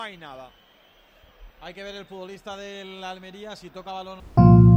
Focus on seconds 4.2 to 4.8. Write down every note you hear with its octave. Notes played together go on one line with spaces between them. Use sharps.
C2 A#2 F3 F4